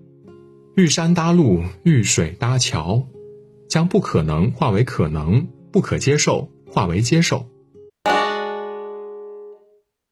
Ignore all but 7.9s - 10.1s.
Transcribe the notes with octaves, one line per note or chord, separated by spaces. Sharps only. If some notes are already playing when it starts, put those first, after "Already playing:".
G#3 D4 F#4